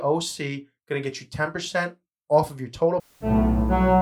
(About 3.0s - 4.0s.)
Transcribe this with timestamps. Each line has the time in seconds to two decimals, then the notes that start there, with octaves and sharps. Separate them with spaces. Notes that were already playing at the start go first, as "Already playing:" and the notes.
3.23 B1 A2 A3
3.70 F#3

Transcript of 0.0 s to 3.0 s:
O C, going to get you 10% off of your total